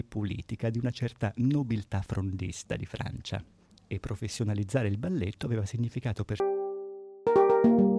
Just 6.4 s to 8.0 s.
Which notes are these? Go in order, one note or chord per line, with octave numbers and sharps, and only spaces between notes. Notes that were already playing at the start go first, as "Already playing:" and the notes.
Already playing: G4
A#4
G4
A#4
A#3
G3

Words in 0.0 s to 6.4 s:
politica di una certa nobiltà frondista di Francia e professionalizzare il balletto aveva significato per